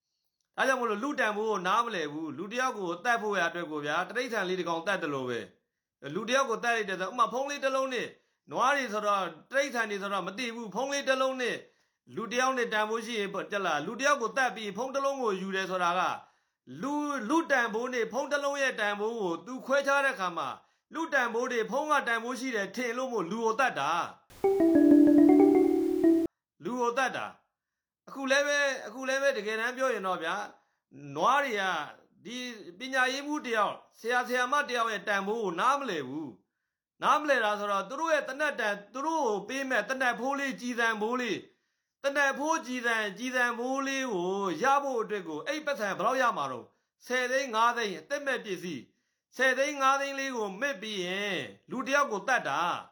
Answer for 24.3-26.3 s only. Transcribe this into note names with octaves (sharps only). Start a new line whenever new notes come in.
G4
E4
D4
D4
D4
E4
F#4
G4
F#4
E4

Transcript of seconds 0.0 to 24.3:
ဒါကြောင့်မလို့လူတန်ဖို့နားမလဲဘူးလူတယောက်ကိုတတ်ဖို့ရအတွက်ကိုဗျာတရိတ်ဆန်လေးတကောင်တတ်တယ်လို့ပဲလူတယောက်ကိုတတ်လိုက်တယ်ဆိုဥမာဖုံးလေးတစ်လုံးနဲ့နွားတွေဆိုတော့တိရစ္ဆာန်တွေဆိုတော့မသိဘူးဖုံးလေးတစ်လုံးနဲ့လူတယောက်နဲ့တန်ဖိုးရှိရင်တက်လာလူတယောက်ကိုတတ်ပြီးဖုံးတစ်လုံးကိုယူတယ်ဆိုတာကလူလူတန်ဖိုးနဲ့ဖုံးတစ်လုံးရဲ့တန်ဖိုးကိုသူခွဲခြားတဲ့အခါမှာလူတန်ဖိုးတွေဖုံးကတန်ဖိုးရှိတယ်ထင်လို့မို့လူကိုတတ်တာ